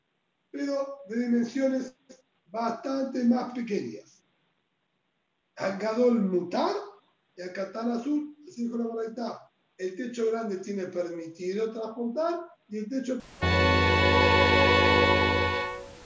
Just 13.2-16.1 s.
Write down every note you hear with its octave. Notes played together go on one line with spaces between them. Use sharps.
G#1 F2 F#4 B4 C#5 A5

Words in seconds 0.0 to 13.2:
pero de dimensiones bastante más pequeñas. Gadol Mutar y Katán Azul, así dijo la El techo grande tiene permitido transportar y el techo